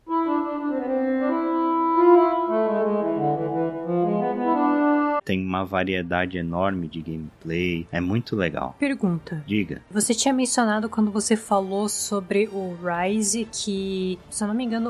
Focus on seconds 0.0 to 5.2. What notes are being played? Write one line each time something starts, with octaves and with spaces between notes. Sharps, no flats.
E4
D4
D4
D4
C4
B3
C4
D4
E4
F4
E4
A3
G#3
A3
G#3
E3
D3
E3
E3
F3
G#3
B3
B3
E4
D4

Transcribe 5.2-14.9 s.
Tem uma variedade enorme de gameplay. É muito legal. Pergunta. Diga. Você tinha mencionado quando você falou sobre o Rise que, se eu não me engano,